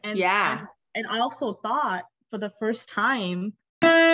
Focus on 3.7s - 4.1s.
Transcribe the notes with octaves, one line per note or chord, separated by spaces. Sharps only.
E4